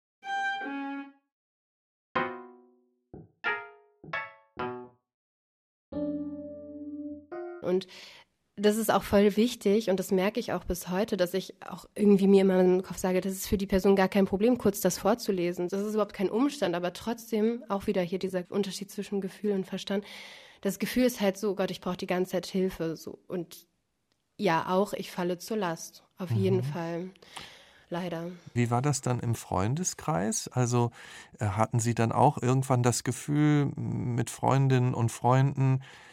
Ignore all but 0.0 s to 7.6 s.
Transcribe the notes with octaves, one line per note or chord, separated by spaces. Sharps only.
G5
C#4
B3 C4 F4 F#4 C5 D#5
G#4 A#4 F5 A5
C#5 E5 A5
B2
F2 A3 C#4 D4 D5
F4 D#5 F5 F#5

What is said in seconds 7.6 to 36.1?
Und das ist auch voll wichtig und das merke ich auch bis heute, dass ich auch irgendwie mir immer im Kopf sage, das ist für die Person gar kein Problem, kurz das vorzulesen. Das ist überhaupt kein Umstand, aber trotzdem auch wieder hier dieser Unterschied zwischen Gefühl und Verstand. Das Gefühl ist halt so, oh Gott, ich brauche die ganze Zeit Hilfe. So. Und ja, auch ich falle zur Last. Auf mhm. jeden Fall. Leider. Wie war das dann im Freundeskreis? Also äh, hatten Sie dann auch irgendwann das Gefühl mit Freundinnen und Freunden,